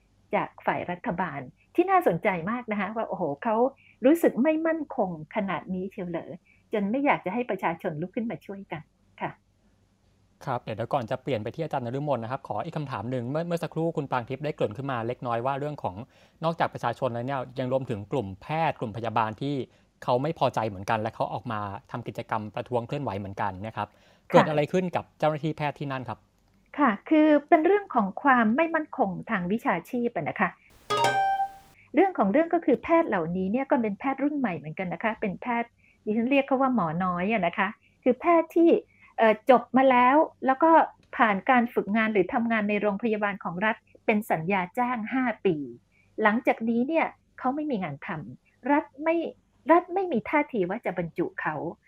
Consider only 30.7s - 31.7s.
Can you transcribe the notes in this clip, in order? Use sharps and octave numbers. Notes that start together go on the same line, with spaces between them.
G#4
A#5
G5